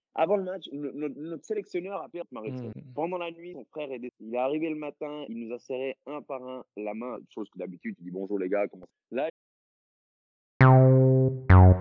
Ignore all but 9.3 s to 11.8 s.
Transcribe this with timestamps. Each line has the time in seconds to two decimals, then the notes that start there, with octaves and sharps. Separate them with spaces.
10.61 C3
11.50 F#2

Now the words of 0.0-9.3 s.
Avant le match, notre, sélectionneur a perdu mmh. Pendant la nuit, son frère est Il est arrivé le matin, il nous a serré un par un la main, chose que d'habitude, il dit bonjour les gars, comment Là,